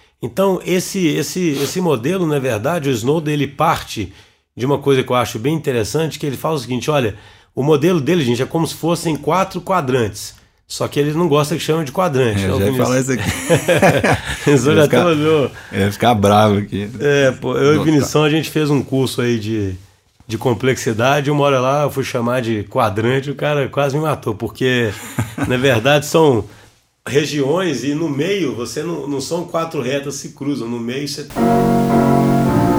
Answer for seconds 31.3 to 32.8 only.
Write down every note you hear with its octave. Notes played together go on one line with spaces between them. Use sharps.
C#3 F#3 A#3 C#4 E4
C#3 F#3 A#3 C#4 E4
A#1 A#2 F3 A3 C4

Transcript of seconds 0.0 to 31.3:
Então esse esse esse modelo, na verdade, o Snowden ele parte de uma coisa que eu acho bem interessante, que ele fala o seguinte, olha, o modelo dele, gente, é como se fossem quatro quadrantes. Só que ele não gosta que chama de quadrante. É, já ia falar isso aqui. Isso já ficar, olhou. Ia ficar bravo aqui. É, pô, eu e Vinição, a gente fez um curso aí de de complexidade. Uma hora lá eu fui chamar de quadrante, o cara quase me matou, porque na verdade são regiões e no meio você não, não são quatro retas se cruzam, no meio você,